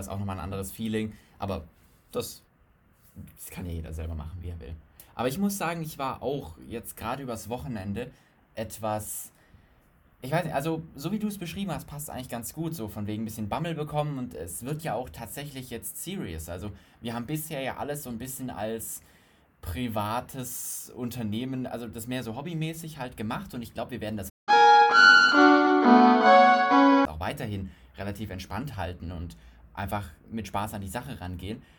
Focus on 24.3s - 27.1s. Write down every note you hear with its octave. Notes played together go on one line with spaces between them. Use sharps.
A#4 G#5
F6 F#6
D4 F#4
A3 B3
C#5 F#5
C#4 B4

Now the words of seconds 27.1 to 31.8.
auch weiterhin relativ entspannt halten und einfach mit Spaß an die Sache rangehen.